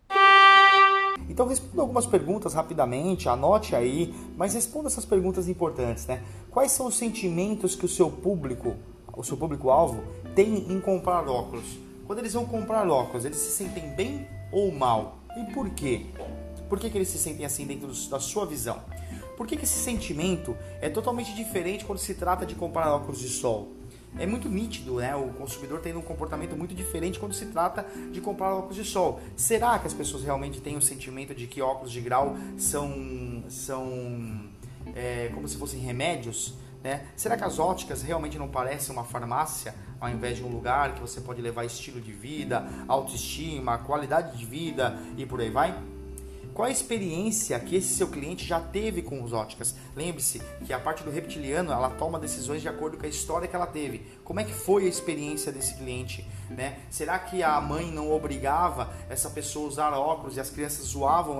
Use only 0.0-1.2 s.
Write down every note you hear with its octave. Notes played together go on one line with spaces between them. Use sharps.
G4